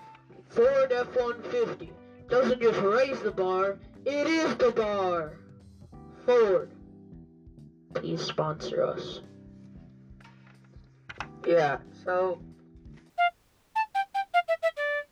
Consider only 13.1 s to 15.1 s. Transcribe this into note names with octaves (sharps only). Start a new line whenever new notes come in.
F5
A5
G5
G5
F5
E5
E5
D5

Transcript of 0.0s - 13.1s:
Ford F-150. doesn't just raise the bar, it is the bar. Ford, please sponsor us. Yeah, so